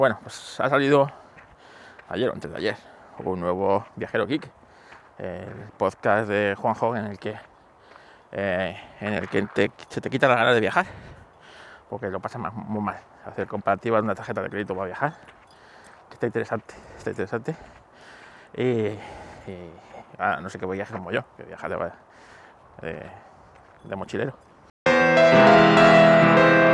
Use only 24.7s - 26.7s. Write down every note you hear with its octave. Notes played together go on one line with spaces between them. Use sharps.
E2 C5
E5
C3 E3 G#3
F5
E2 E5
C3 E3 G#3
C5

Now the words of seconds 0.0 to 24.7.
Bueno, pues ha salido ayer o antes de ayer un nuevo Viajero Geek, el podcast de Juanjo en el que, eh, en el que se te quita la gana de viajar, porque lo pasa muy mal. Hacer comparativa de una tarjeta de crédito para viajar, está interesante, está interesante. Ah, no sé qué voy a viajar como yo, que viaja de, de, mochilero,